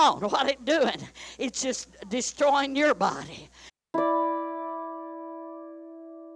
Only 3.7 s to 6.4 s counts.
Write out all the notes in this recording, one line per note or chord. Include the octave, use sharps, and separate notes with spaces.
E4 D5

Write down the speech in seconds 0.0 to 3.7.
on, what it doing? It's just destroying your body.